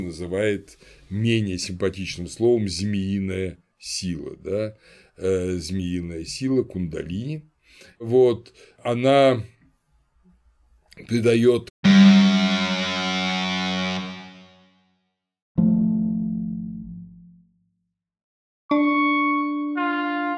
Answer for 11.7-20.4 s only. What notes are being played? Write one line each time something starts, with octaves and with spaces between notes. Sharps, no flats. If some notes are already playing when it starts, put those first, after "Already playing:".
F#2 G3
G#1 F3 A3
D4 C#6
F4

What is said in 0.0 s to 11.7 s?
называет менее симпатичным словом «змеиная сила», да, э, змеиная сила кундалини. Вот, она придает,